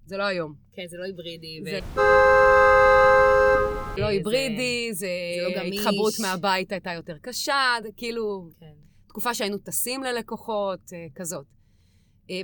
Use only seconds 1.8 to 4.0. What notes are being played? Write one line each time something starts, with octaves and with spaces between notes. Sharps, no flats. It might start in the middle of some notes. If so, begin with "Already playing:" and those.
G#4 C5 E6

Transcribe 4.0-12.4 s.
לא היברידי, זה, זה לא גמיש. התחברות מהבית הייתה יותר קשה, זה כאילו... כן. תקופה שהיינו טסים ללקוחות, אה, כזאת. אה,